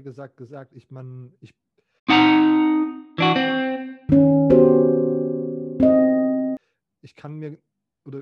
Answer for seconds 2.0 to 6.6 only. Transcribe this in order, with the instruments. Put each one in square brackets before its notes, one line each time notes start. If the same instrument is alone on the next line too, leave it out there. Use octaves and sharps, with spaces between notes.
[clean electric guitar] C4 D#4 F#5 A5 A#5
E3 D4 F#4
C4
[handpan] D#3 C#4
B3 F#4 G4 C5
C4 D#5